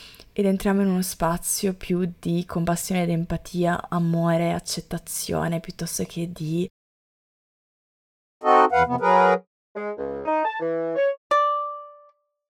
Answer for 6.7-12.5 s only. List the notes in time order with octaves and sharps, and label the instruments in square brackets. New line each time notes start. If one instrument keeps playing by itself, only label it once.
[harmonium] C4 D#4 F#4 A4 D#5
E2 B4 F5 F#5
F2 C3 B3
F#3 G#4 A#4 B4
[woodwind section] G#3
C#2
D#4
A5
E3
C#5
[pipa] D5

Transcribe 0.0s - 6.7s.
ed entriamo in uno spazio più di compassione ed empatia, amore, accettazione, piuttosto che di